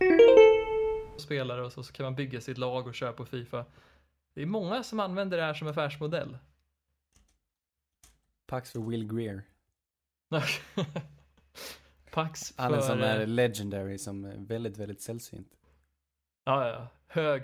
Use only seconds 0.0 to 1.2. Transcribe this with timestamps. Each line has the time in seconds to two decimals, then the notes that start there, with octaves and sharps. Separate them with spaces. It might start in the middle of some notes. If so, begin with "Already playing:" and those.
0.01 F#4
0.10 E4
0.19 A#4
0.28 C5
0.37 A4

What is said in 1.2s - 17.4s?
spelare och så, så kan man bygga sitt lag och köra på Fifa. Det är många som använder det här som affärsmodell. Pax för Will Greer. Pax för... Han är sån där eh, legendary som är väldigt, väldigt sällsynt. Ja, ja, ja. Hög